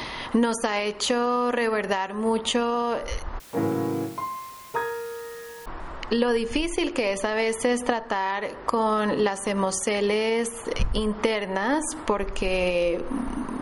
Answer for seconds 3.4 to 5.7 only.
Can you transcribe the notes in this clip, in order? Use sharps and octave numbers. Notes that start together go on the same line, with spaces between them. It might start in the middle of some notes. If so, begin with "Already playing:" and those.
A2 C#3 E3 F#3 A#3 C#4
C6
A#4 A#5 D#6 G#6